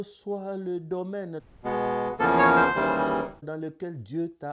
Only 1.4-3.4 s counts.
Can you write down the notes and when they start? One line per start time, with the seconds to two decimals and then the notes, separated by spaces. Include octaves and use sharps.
1.63 B2 G#3 B3
2.19 E2 C#3 F3 A#3 A4
2.38 C#5
2.56 C5
2.75 D#2 C#3 E3 G3 A#3